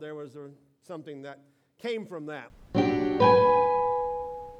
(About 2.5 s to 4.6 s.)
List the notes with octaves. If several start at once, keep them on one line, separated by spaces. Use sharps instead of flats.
F#3 D4 G4
B4 G5 G#5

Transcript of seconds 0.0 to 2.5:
There was a, something that came from that.